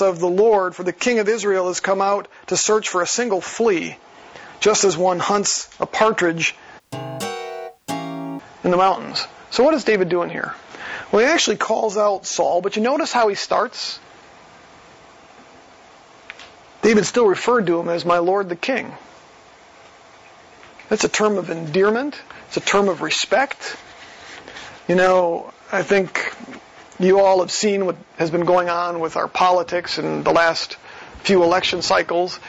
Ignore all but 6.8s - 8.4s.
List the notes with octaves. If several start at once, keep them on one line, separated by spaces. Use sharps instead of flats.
C3 D#3 G#4
F#4 A#4 B4 E5 F#5 G5
E3 A#3 C#4 G4 F5 A#5